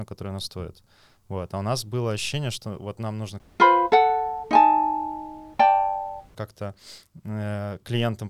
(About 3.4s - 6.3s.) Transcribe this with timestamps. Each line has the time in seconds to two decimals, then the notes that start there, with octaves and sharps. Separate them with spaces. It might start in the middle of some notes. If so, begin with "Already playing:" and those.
3.60 F4 B4 C5 B5
3.92 A4 F#5
4.51 D#4 G#5 A5
5.59 D5 G5 A5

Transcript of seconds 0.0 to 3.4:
которую она стоит. Вот. А у нас было ощущение, что вот нам нужно